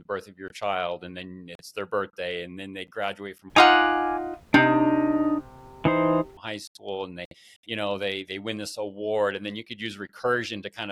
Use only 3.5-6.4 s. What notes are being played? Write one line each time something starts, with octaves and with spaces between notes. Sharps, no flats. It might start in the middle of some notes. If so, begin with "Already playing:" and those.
D#4 F4 F#5 G#5 D6 F6
C3 D4 D#4 D#5
E3 D#4 C5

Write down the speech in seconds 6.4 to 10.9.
high school and they, you know, they, they win this award, and then you could use recursion to kind